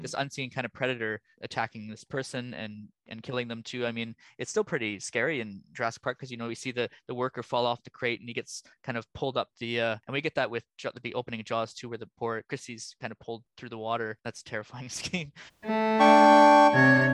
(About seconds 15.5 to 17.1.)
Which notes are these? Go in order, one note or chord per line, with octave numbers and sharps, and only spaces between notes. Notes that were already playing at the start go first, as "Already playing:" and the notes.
A3
D4 G5 C#6
C3 C#5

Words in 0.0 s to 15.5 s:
this unseen kind of predator attacking this person and and killing them too. I mean, it's still pretty scary in Jurassic Park because you know we see the the worker fall off the crate and he gets kind of pulled up the uh, and we get that with the opening of Jaws too, where the poor Chrissy's kind of pulled through the water. That's a terrifying scene.